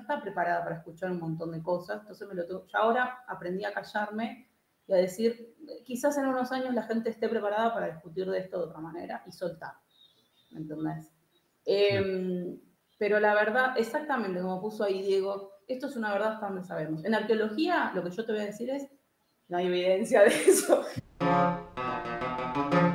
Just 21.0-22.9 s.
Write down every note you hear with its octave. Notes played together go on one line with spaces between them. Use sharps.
C#3 F3
B2
A#2
A#2
B2
B2
C#3
C#3 F3